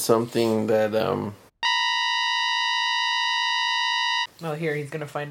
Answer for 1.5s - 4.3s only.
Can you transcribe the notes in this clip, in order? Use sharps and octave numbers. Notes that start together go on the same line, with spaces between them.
A#5 B5